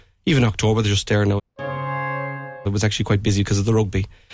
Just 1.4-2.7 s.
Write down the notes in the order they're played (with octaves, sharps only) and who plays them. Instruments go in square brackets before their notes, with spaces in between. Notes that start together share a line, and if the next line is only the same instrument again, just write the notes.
[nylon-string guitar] C#3 [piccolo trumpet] C5 [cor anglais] C#5